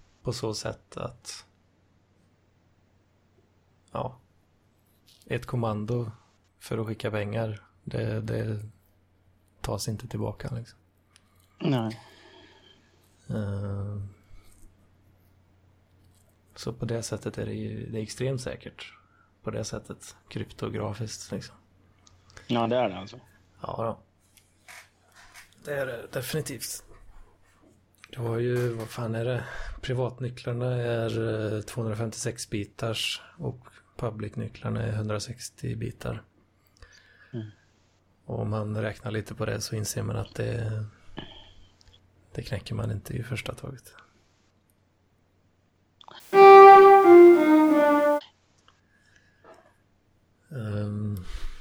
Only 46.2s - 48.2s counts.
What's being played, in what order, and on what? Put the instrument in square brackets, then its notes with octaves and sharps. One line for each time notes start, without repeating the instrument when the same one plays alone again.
[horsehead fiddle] G4
F4
D#4
D4